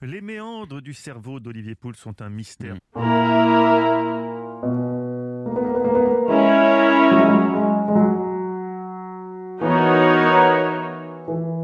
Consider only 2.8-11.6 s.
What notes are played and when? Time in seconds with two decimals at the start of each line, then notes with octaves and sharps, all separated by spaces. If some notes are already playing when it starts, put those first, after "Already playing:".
2.96 A#2 A#3 E4 A#4
4.63 B2
5.46 A#3
5.56 B3
5.65 A#3
5.75 B3
5.84 A#3
5.95 B3
6.05 A#3
6.28 G#3 C#4 E4 A#4 C#5
7.11 F#3
7.20 G#3
7.28 F#3
7.54 G#3
7.88 G#3
7.95 F#3
9.61 E3 B3 D#4 F#4 A#4 C#5
11.28 E3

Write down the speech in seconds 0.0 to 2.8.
Les méandres du cerveau d'Olivier Pouls sont un mystère Mm.